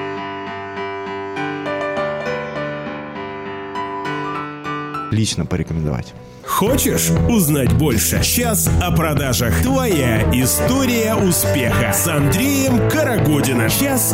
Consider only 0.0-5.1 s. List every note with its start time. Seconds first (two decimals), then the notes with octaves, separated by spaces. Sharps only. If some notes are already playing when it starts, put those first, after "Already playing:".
Already playing: G2 D3
0.17 G2
0.47 G2
0.77 G2
1.06 G2
1.36 D3 G5
1.66 G2 D5
1.81 D5
1.97 D2 D5
2.20 D5
2.26 D2 B4
2.56 D3 D5
2.86 D2
3.15 G2
3.46 G2
3.75 G2 B5
4.05 D3 B5
4.24 D6
4.34 D3 E6
4.64 D3 D6
4.94 E6